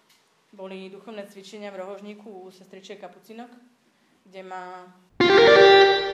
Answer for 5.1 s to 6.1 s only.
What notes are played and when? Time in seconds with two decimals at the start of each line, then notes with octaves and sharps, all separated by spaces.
5.21 F4
5.30 G4
5.38 A#4
5.47 D5
5.56 G4